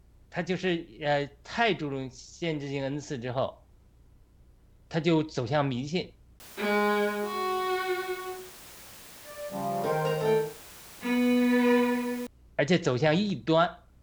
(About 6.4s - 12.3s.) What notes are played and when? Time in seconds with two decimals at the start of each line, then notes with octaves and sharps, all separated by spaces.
6.57 G#3
7.24 F#4
9.25 D5
9.51 C#3 F3 G3
9.84 D#3 A#4 C5 G5
10.05 A#4 C5 A#5
10.20 A2 A3 A4 A#4 G5
11.02 B3 B4